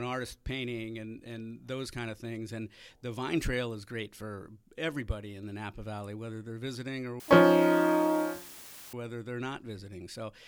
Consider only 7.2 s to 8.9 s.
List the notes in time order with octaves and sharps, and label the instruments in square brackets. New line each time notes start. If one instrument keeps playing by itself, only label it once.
[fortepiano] F3 C#4 [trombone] D#4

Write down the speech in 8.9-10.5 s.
whether they're not visiting. So